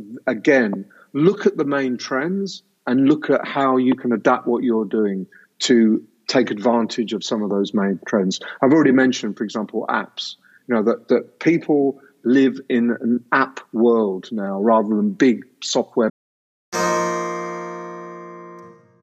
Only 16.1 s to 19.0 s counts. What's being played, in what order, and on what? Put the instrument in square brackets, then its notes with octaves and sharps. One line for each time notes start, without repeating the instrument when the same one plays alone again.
[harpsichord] F3 A#3 D#4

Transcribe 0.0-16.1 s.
again, look at the main trends and look at how you can adapt what you're doing to take advantage of some of those main trends. I've already mentioned, for example, apps. You know that that people live in an app world now rather than big software